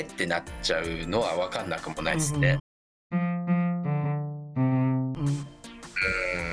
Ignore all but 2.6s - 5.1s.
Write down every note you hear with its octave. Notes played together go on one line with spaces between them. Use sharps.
F3
F3
D3
C3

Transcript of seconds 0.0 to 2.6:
ってなっちゃうのは分かんなくもないですね。